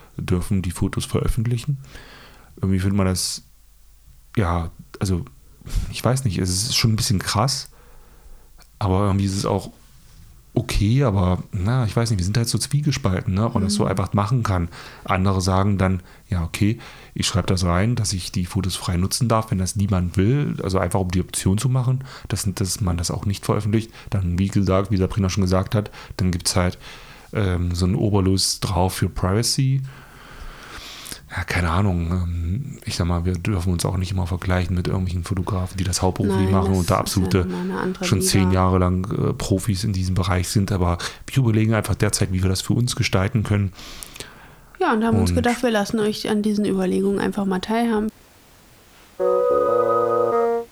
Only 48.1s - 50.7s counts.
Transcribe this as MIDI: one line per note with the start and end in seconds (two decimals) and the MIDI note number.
49.20 49.39 54
49.20 50.43 71
49.20 50.43 73
49.20 50.43 87
49.50 49.66 38
49.68 50.31 46
50.32 50.58 58